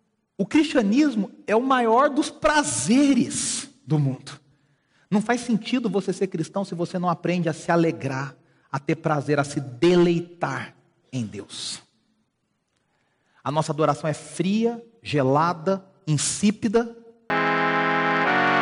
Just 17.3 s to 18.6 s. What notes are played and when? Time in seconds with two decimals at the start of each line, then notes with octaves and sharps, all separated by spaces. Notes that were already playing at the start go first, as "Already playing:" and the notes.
Already playing: E3 G#3 C4
18.23 C#3 F#3 A#3 D4 F#4